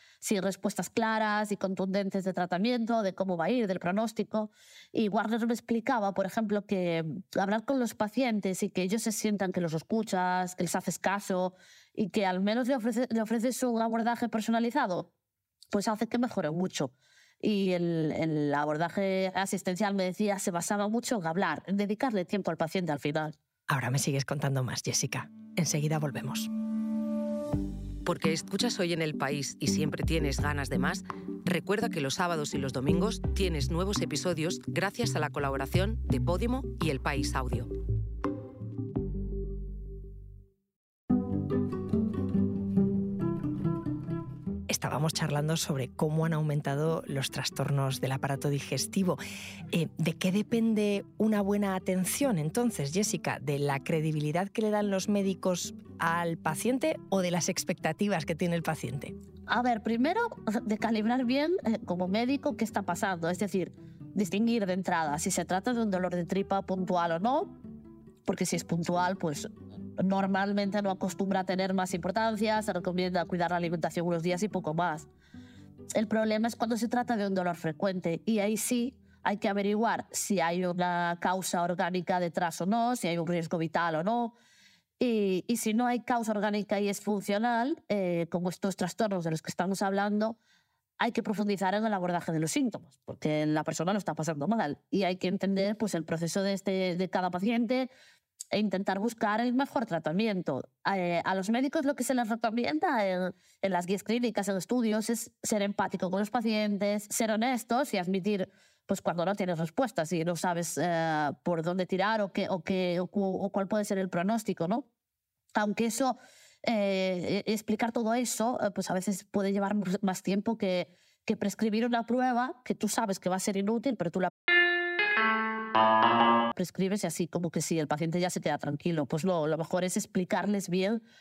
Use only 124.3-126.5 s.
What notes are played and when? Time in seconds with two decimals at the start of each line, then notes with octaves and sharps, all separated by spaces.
124.48 F4
124.99 G#4
125.17 A3
125.75 A2
126.03 A#2
126.20 A#2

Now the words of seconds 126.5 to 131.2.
prescribes y así como que sí, el paciente ya se queda tranquilo. Pues lo, lo mejor es explicarles bien